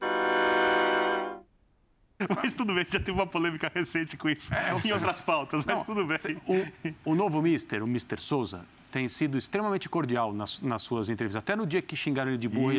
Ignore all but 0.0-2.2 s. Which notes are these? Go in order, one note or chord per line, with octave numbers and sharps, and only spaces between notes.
G3 B3 D#4 F4 F#4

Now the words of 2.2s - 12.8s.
Mas tudo bem, já teve uma polêmica recente com isso é, em seja, outras pautas, mas não, tudo bem. O, o novo Mister, o Mister Souza, tem sido extremamente cordial nas, nas, suas entrevistas. Até no dia que xingaram ele de burro isso.